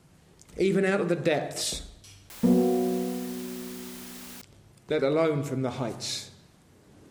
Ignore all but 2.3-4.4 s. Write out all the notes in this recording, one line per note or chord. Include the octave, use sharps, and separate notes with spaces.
F#3 A#3 B3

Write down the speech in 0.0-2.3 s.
Even out of the depths